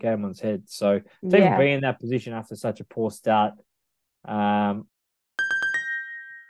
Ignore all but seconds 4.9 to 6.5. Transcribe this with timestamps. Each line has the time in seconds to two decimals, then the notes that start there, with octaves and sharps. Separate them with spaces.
5.39 G6
5.51 G6
5.62 G6
5.74 A#6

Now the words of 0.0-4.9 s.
game on its head. So to even Yeah, be in that position after such a poor start, um,